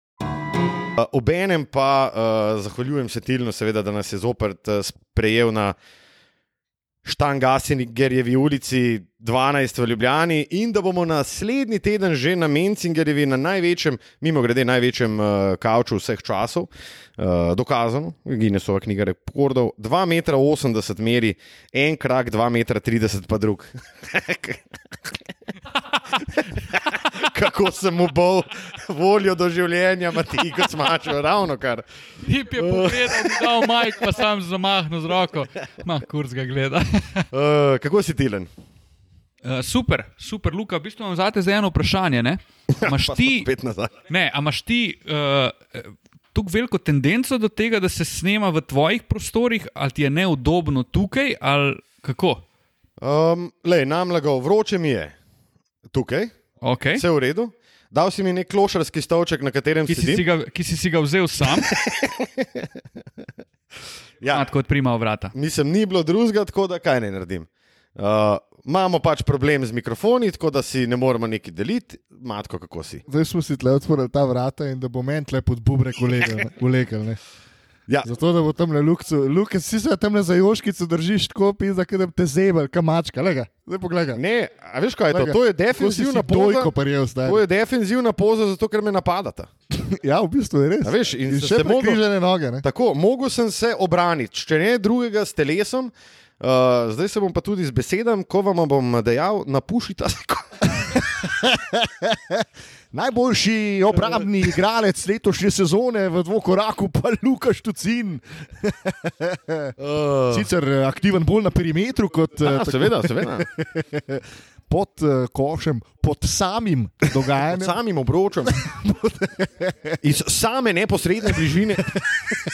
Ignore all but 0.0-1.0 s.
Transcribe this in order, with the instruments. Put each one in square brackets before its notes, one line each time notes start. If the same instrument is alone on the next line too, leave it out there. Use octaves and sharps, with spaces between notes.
[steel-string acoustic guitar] D2 [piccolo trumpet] B5
[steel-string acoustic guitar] C#3 F3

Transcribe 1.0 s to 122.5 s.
obenem pa uh, zahvaljujem se Tilnu, seveda, da nas je zopet uh, sprejel na Štangasini, Gerjevi ulici 12 v Ljubljani in da bomo naslednji teden že na Mencingerjevi, na največjem, mimo grede, največjem uh, kavču vseh časov, uh, dokazano, Guinnessova knjiga rekordov, 2,80 m meri, en krak, 2,30 m pa drug. Kako sem mu bolj voljo do življenja, Mati, kot smačo, ravno kar. Hip je pogledal, dal majk, pa sam zamahnil z roko. Ma, kurz ga gleda. Uh, kako si tilen? Uh, super, super, Luka, v bistvu imam zate za eno vprašanje. Ne, Pa smo ti, ne, a imaš ti uh, tako veliko tendenco do tega, da se snema v tvojih prostorih, ali ti je neudobno tukaj, ali kako? Um, lej, nam lagal, vroče mi je. Tukaj, Okay. vse v redu. Dal si mi nek klošarski stolček, na katerem Ki, si si ga, ki si si ga vzel sam, Ja, ja. tako odprima vrata. mislim, ni bilo drugega, tako da kaj ne naredim. Uh, imamo pač problem z mikrofoni, tako da si ne moremo neki deliti. Matko, kako si? Zdaj smo si tle odprli ta vrata in da bo meni tle pod bubre kolegal. Ja, Zato, da bo tam na lukcu, luke, si se tam na zajoškicu držiš tako, pisa, da te zebel, kamačka, lega. Zdaj pogledaj. ne, a veš kaj je to? Glej ga. To je defensivna poza. parjel. To je defensivna poza, zato ker me napadata. Ja, v bistvu je res. A veš, in in še prekrižene noge. Ne? Tako, mogel sem se obraniti, če ne drugega s telesom. Uh, zdaj se bom pa tudi z besedami, ko vam bom dejal, napušite se. Najboljši obrambni igralec letošnje sezone v dvokoraku, pa Lukaš Tucin. Uh, Sicer eh, aktiven bolj na perimetru kot eh, a, tako seveda, seveda. pod košem, pod samim Pod dogajanjem. samim obročem. Iz same neposredne bližine.